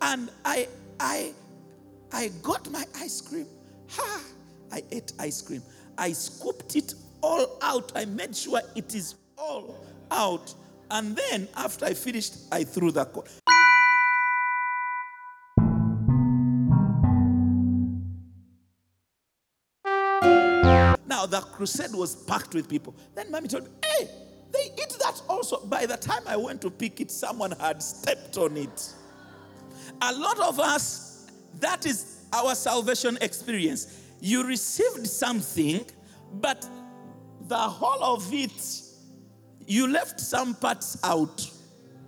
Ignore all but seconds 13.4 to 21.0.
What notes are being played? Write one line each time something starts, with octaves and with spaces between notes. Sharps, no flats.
B5 F#6 B6 D7
A2 E3
C3 B3
B2 D#3 G3 G#3
F#2 B3
G4
C#4 F4 F#4 F5
F2 C4